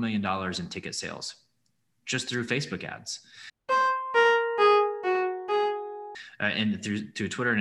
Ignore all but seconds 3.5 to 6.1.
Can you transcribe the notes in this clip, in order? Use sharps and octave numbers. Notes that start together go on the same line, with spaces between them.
C5
A#4
G#4
F#4
G#4